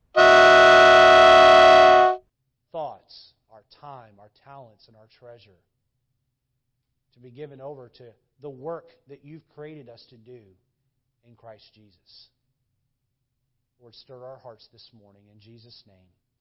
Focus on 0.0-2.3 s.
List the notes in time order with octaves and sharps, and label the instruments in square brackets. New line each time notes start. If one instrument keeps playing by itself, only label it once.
[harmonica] F#4 D#5 E5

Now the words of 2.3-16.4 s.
thoughts, our time, our talents, and our treasure to be given over to the work that you've created us to do in Christ Jesus. Lord, stir our hearts this morning in Jesus' name.